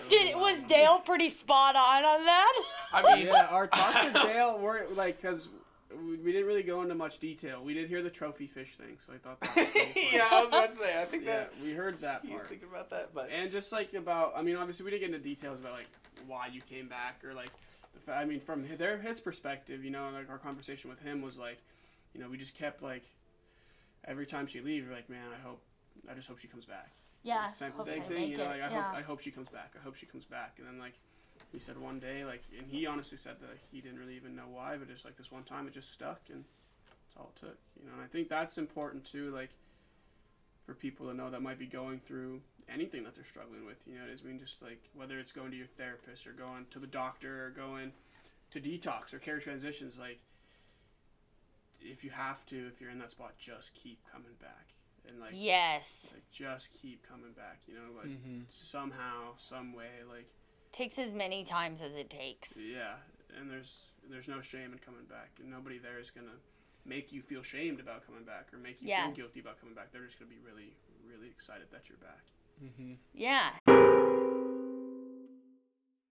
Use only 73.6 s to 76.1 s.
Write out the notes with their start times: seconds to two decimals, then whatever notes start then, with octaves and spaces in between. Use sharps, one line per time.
73.68 C4 G4 G#4 A#4 B4